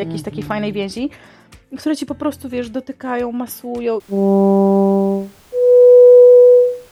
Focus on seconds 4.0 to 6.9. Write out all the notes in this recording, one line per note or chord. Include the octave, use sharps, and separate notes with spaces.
G3
B4